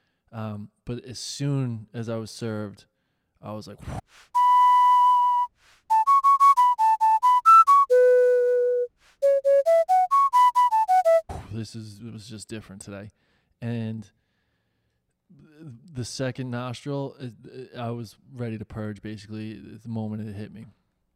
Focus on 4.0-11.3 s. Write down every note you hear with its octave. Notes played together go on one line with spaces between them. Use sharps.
B5
A5
C#6
C#6
C#6
B5
A5
A5
B5
E6
C#6
B4
C#5
C#5
E5
F#5
C#6
B5
B5
A5
F#5
E5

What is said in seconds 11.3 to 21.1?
"This is it was just different today," and the second nostril, I was ready to purge. Basically, the moment it hit me.